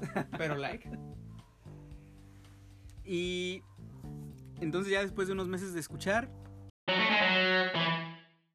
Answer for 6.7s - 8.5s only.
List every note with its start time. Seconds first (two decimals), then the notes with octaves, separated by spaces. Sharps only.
6.88 F#3
6.99 A3
7.10 G#3
7.21 F#3
7.75 E3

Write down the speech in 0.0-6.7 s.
pero like. Y entonces ya después de unos meses de escuchar,